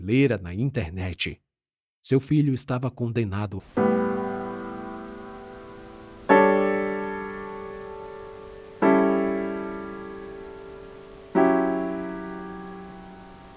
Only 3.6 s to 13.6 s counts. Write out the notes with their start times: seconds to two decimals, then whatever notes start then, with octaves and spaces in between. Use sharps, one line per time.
3.77 A2 G3 B3
6.29 G3 D4 A4 C#5
8.82 G3 C#4 E4 A4
11.35 F#3 C#4 E4 G4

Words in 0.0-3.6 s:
lera na internet, seu filho estava condenado